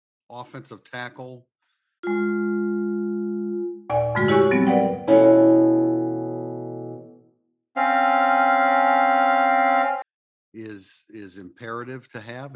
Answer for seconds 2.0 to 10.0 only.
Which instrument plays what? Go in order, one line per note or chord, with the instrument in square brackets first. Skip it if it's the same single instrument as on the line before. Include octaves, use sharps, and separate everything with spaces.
[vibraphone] G#3 F4
[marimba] D#2 A#2 D5 G#5
F2 G#2 D3 G#3 A3 F#4
E4 G4 C#5 G#5 C#6 F#6
F#3 G3 B3 C4
A#4 B4 D5 F#5 G5
[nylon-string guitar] B2 E3 A3 C#4 E4 F4
[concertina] C4 C#4 F5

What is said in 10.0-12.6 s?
is is imperative to have.